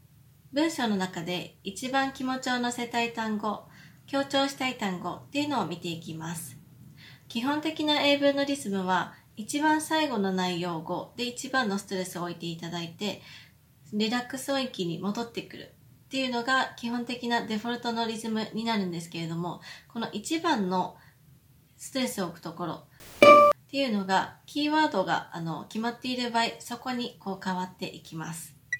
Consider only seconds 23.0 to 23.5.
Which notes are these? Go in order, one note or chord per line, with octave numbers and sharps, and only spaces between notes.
D5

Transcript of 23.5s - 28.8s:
ていうのが、キーワードがあの決まっている場合、そこにこう変わっていきます。